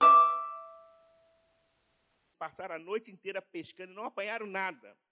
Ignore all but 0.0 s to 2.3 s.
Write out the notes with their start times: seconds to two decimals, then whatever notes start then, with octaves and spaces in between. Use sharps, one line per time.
0.01 E5 D6